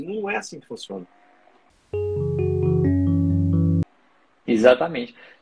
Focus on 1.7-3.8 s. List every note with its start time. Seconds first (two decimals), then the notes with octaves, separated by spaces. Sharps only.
1.93 F#2 G#4
2.16 C#3 E3
2.39 F#2 F#4
2.62 C#3 E3 F#4
2.85 F#2 C#4
3.07 E3
3.30 F#2
3.53 E3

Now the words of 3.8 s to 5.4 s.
Exatamente.